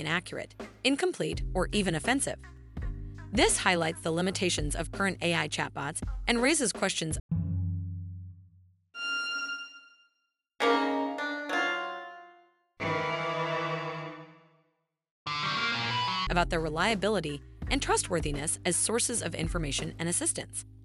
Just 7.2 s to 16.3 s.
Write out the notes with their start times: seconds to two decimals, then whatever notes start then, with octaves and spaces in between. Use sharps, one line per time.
7.31 F#2 E3
8.96 F6
10.60 C#3 A#3 D#4
11.18 D4
11.49 F#3 F4
12.79 D#3 E3
15.27 D3
15.43 F#3 G3
15.57 A#3
15.72 A#2 A#3
15.91 B4
16.08 F#3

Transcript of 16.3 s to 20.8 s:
about their reliability and trustworthiness as sources of information and assistance.